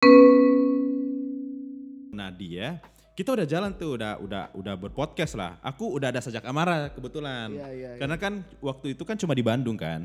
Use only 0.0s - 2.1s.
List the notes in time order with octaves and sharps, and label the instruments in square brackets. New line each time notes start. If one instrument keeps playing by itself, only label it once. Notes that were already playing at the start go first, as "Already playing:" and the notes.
[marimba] B3 C#4 B4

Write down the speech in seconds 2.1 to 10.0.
Nah dia kita udah jalan tuh, udah udah udah berpodcast lah. Aku udah ada sajak amara kebetulan. Iya, iya, iya. Karena kan waktu itu kan cuma di Bandung kan.